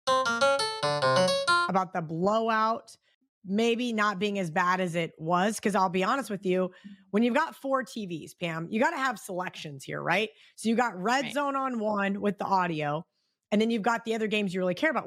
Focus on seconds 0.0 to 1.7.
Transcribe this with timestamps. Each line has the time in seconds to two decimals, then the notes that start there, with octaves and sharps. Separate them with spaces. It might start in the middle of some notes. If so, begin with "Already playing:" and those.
0.08 C4
0.26 A#3
0.41 C#4
0.59 A4
0.83 D3
1.02 C3
1.16 F#3
1.28 C#5
1.48 F4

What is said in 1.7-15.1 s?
about the blowout maybe not being as bad as it was. Because I'll be honest with you, when you've got four TVs, Pam, you got to have selections here, right? So you got Red Right. Zone on one with the audio, and then you've got the other games you really care about.